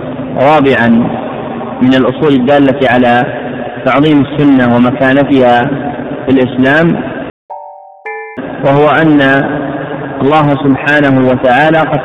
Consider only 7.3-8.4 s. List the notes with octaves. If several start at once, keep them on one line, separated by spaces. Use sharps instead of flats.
D5 F#5 G5 A5 A#5
A4 G#5 B5 A6 C7 D7